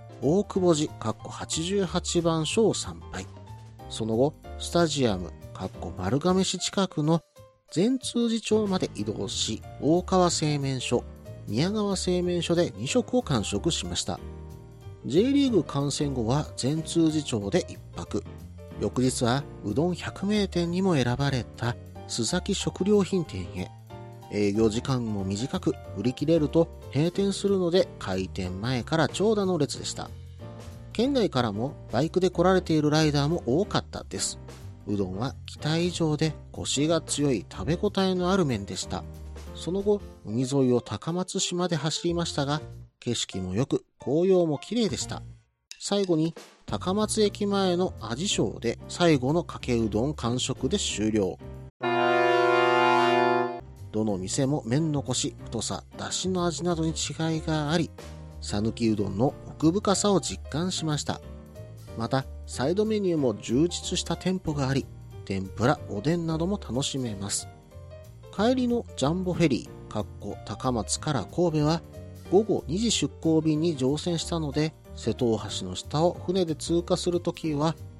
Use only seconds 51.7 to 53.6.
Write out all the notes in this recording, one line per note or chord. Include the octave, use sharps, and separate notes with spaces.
B2 F4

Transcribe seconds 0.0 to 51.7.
大久保寺、かっこ88番所を参拝。その後、スタジアム、かっこ丸亀市近くの全通寺町まで移動し、大川製麺所、宮川製麺所で2食を完食しました。J リーグ観戦後は全通寺町で一泊。翌日はうどん百名店にも選ばれた須崎食料品店へ。営業時間も短く売り切れると閉店するので開店前から長蛇の列でした。県外からもバイクで来られているライダーも多かったです。うどんは期待以上でコシが強い食べ応えのある麺でした。その後、海沿いを高松市まで走りましたが、景色も良く、紅葉も綺麗でした。最後に、高松駅前の味賞で最後のかけうどん完食で終了。